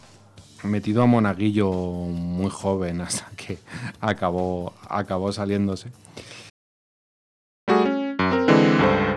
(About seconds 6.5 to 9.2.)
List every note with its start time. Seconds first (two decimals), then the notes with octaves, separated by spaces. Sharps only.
7.68 G3 A3 F#4 G#4
7.85 C#4
8.19 F#2
8.31 C4 A#4
8.48 D3 E3 G#3 C4
8.79 C#2 G2 A4 C5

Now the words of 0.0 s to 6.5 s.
metido a monaguillo muy joven hasta que acabó, acabó saliéndose.